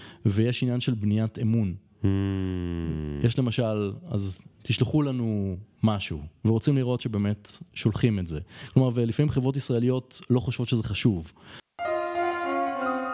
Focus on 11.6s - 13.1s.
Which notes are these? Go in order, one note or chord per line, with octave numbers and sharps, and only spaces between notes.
F5
F4 D#5
F4 F5
F#5
F5
C#4 F5
F#5
C4
F6
D#6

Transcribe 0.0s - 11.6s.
ויש עניין של בניית אמון. Hmm. יש למשל, אז תשלחו לנו משהו, ורוצים לראות שבאמת שולחים את זה. כלומר, ולפעמים חברות ישראליות לא חושבות שזה חשוב.